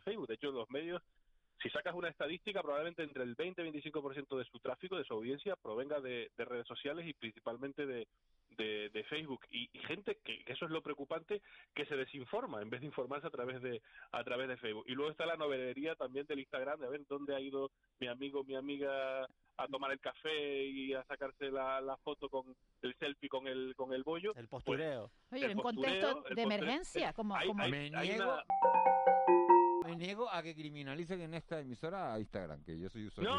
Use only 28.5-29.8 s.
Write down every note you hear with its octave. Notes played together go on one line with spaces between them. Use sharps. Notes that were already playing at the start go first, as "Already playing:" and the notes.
Already playing: G5
C5 A#5
A5
C5 G5
C5 G5
F4 A5
F4 A#5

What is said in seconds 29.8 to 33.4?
me niego a que criminalicen en esta emisora a Instagram, que yo soy usuario No,